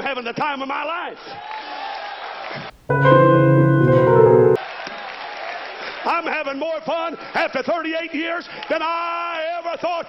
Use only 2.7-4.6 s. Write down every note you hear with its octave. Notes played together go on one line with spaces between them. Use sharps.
C#3 B4
C5
E3
C#3
E3
B2
C5
B4
F#3 A#4
A4
B2 G#4